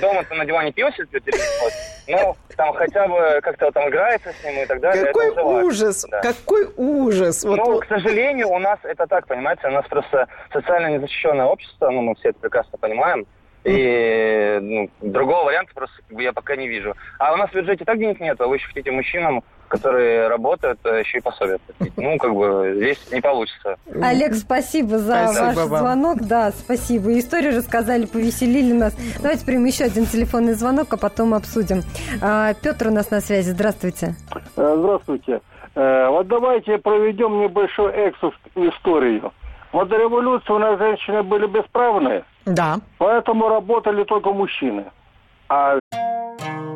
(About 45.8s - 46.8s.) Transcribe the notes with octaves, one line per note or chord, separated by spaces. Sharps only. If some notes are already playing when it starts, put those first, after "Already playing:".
A#3 F5
C3 D#3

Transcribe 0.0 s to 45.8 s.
дома на диване пьет, но, там, хотя бы как-то там играется с ним и так далее, Какой ужас, Да. какой ужас. Вот, ну, вот. к сожалению, у нас это так, понимаете, у нас просто социально незащищенное общество, ну, мы все это прекрасно понимаем. И ну, другого варианта просто я пока не вижу. А у нас в бюджете так денег нет, а вы еще хотите мужчинам, которые работают, э, еще и пособие платить. Ну, как бы здесь не получится. Олег, спасибо за Спасибо ваш вам. звонок. Да, спасибо. Историю рассказали, повеселили нас. Давайте примем еще один телефонный звонок, а потом обсудим. А, Петр у нас на связи. Здравствуйте. Э, Здравствуйте. Э, Вот давайте проведем небольшой экскурс в историю. Вот до революции у нас женщины были бесправные, Да. поэтому работали только мужчины. А